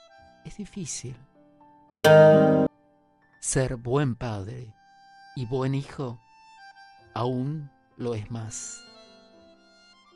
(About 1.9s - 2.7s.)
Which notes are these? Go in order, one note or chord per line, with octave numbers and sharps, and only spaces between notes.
G#2 D#3 D#4
G3 C4 G4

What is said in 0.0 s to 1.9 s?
es difícil.